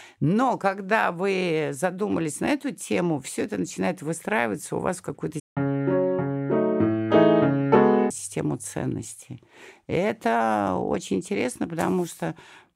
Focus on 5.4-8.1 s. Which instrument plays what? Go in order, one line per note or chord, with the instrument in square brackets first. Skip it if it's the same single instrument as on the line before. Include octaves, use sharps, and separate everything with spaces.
[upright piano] C#3
F#3 C#4
C#3
F#3 A3 D#4
A2
E3 A3 D#4 G#4
C#3
G#3 B3 F#4 A4